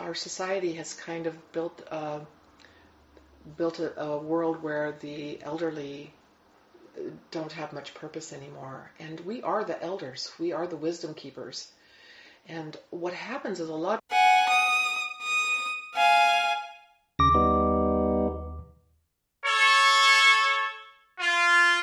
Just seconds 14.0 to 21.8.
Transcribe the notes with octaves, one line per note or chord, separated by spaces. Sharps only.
F#5 G#5
D#6
D#6
F5 G#5
D#2 C#3 D6 A#6
G3 B3 D#4
A4 C#5
F4